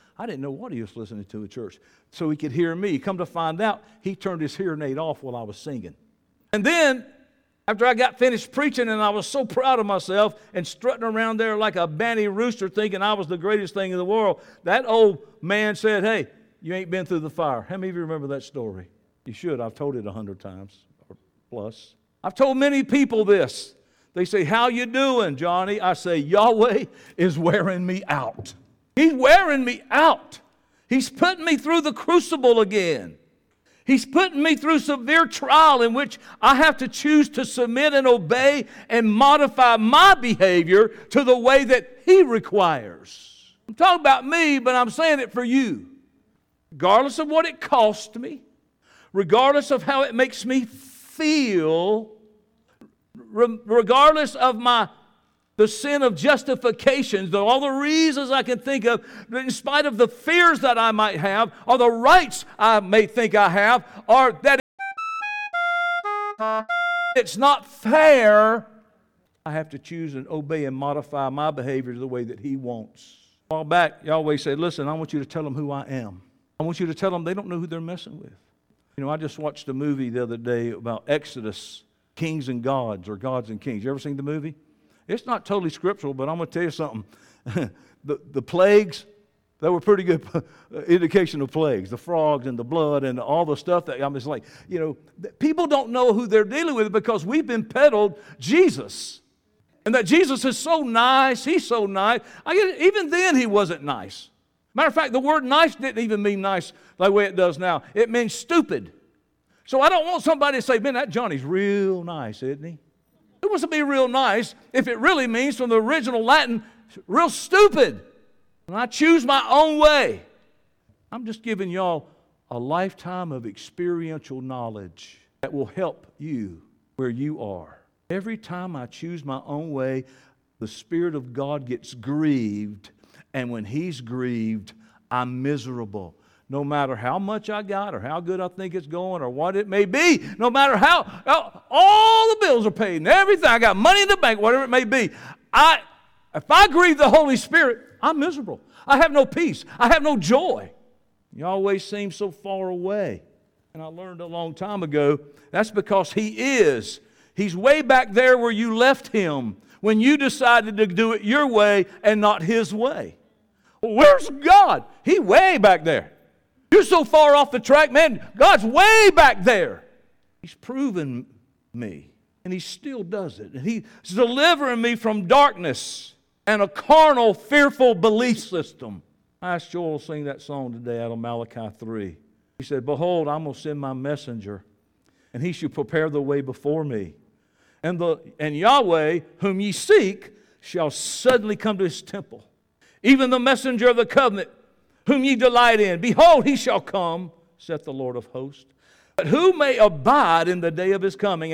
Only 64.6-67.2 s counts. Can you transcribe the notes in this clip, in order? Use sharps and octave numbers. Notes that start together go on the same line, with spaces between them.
G5
E6
G#5
F5
G#4
A3
F5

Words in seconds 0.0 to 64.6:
I didn't know what he was listening to at church. So he could hear me. Come to find out, he turned his hearing aid off while I was singing. And then, after I got finished preaching, and I was so proud of myself and strutting around there like a banty rooster thinking I was the greatest thing in the world, that old man said, Hey, you ain't been through the fire. How many of you remember that story? You should. I've told it a hundred times or plus. I've told many people this. They say, How you doing, Johnny? I say, Yahweh is wearing me out. He's wearing me out. He's putting me through the crucible again. He's putting me through severe trial in which I have to choose to submit and obey and modify my behavior to the way that He requires. I'm talking about me, but I'm saying it for you. Regardless of what it costs me, regardless of how it makes me feel, regardless of my the sin of justifications, all the reasons I can think of, in spite of the fears that I might have, or the rights I may think I have, or that